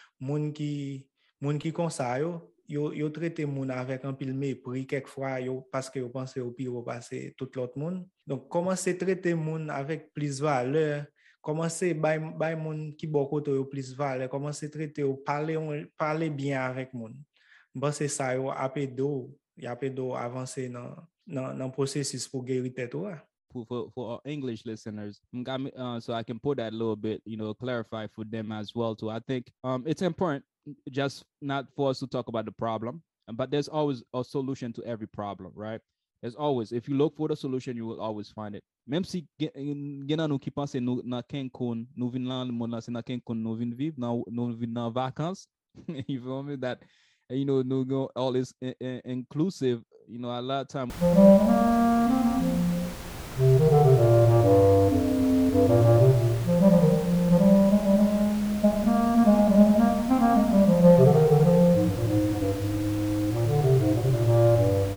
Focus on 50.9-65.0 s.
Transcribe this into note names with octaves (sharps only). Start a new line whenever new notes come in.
F3
G3
G#3
A#3
C4
A#3
F3
C3
D#3
D3
C3
A#2
A#2
G2
F2
G2
A#2
A#2
C3
A#2
F3
G3
F3
D#3
F3
F3
G3
G#3
G3
G#3
G#3
G#3
A#3
A#3
G#3
G3
G#3
G#3
A#3
C4
A#3
G#3
G3
F3
F3
C3
D3
D#3
D3
D#3
F3
G#2
G2
A#2
G#2
G#2
G2
G#2
A#2
D3
C3
G#2
A#2
C3
A#2
A#2
G2